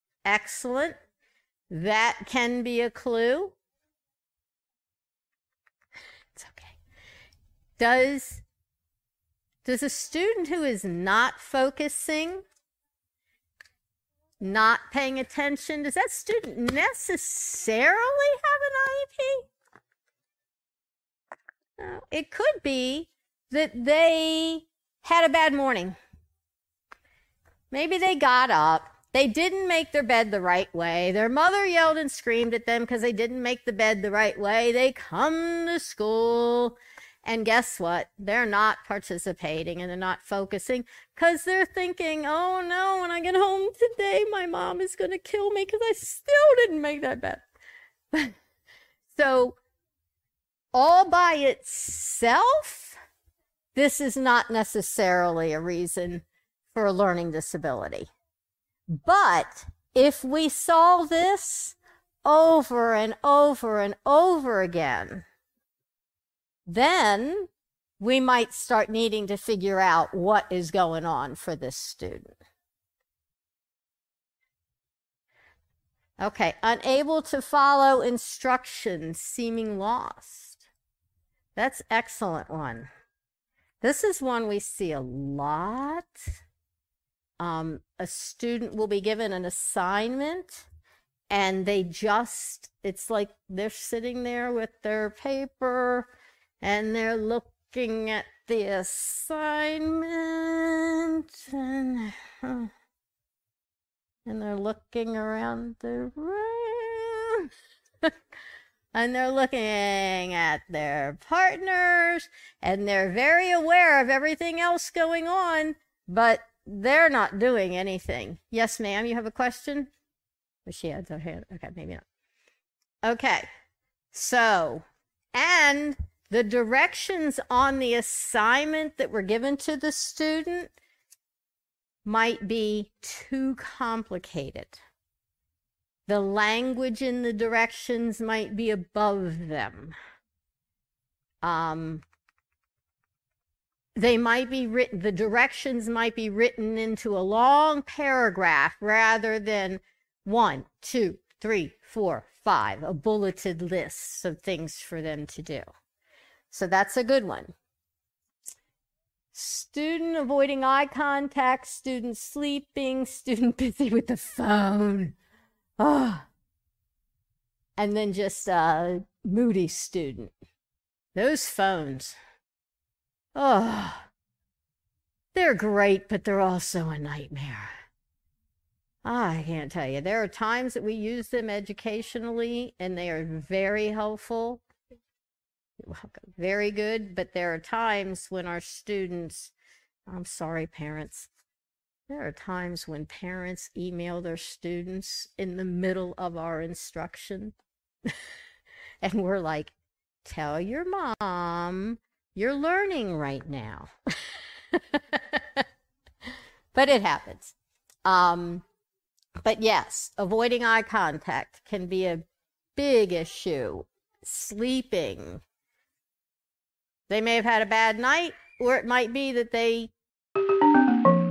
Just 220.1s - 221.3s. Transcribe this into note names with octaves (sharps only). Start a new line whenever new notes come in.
G4
G4
D4
C4
A#3
F3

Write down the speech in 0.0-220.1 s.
Excellent. That can be a clue. It's okay. Does does a student who is not focusing, not paying attention, does that student necessarily have an IEP? It could be that they had a bad morning. Maybe they got up. They didn't make their bed the right way. Their mother yelled and screamed at them because they didn't make the bed the right way. They come to school and guess what? They're not participating and they're not focusing because they're thinking, oh no, when I get home today, my mom is going to kill me because I still didn't make that bed. so all by itself, this is not necessarily a reason for a learning disability. But if we saw this over and over and over again, then we might start needing to figure out what is going on for this student. Okay, unable to follow instructions, seeming lost. That's excellent one. This is one we see a lot. Um, a student will be given an assignment and they just, it's like they're sitting there with their paper and they're looking at the assignment and, and they're looking around the room. and they're looking at their partners and they're very aware of everything else going on, but they're not doing anything. Yes, ma'am, you have a question? Oh, she has her hand. Okay, maybe not. Okay, so, and the directions on the assignment that were given to the student might be too complicated. The language in the directions might be above them. Um, they might be written, the directions might be written into a long paragraph rather than one, two, three, four, five, a bulleted list of things for them to do. So that's a good one. Student avoiding eye contact, student sleeping, student busy with the phone. Ah. And then just a moody student. Those phones. Oh. They're great, but they're also a nightmare. I can't tell you. There are times that we use them educationally and they are very helpful. Very good. But there are times when our students, I'm sorry, parents, there are times when parents email their students in the middle of our instruction. and we're like, tell your mom you're learning right now. but it happens. Um, but yes, avoiding eye contact can be a big issue. Sleeping. They may have had a bad night, or it might be that they